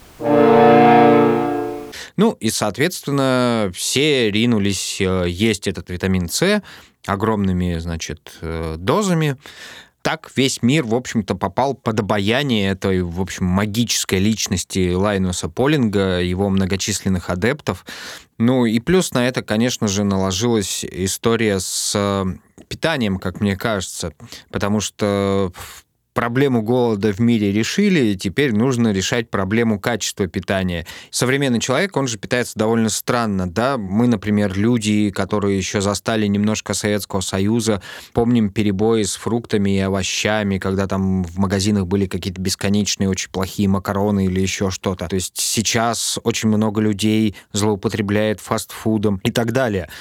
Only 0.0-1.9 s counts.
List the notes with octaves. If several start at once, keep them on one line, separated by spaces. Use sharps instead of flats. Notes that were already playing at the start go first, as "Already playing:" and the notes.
A#2 D3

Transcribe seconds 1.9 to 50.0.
Ну и, соответственно, все ринулись э, есть этот витамин С огромными, значит, э, дозами так весь мир, в общем-то, попал под обаяние этой, в общем, магической личности Лайнуса Полинга, его многочисленных адептов. Ну и плюс на это, конечно же, наложилась история с питанием, как мне кажется, потому что проблему голода в мире решили, и теперь нужно решать проблему качества питания. Современный человек, он же питается довольно странно, да? Мы, например, люди, которые еще застали немножко Советского Союза, помним перебои с фруктами и овощами, когда там в магазинах были какие-то бесконечные, очень плохие макароны или еще что-то. То есть сейчас очень много людей злоупотребляет фастфудом и так далее.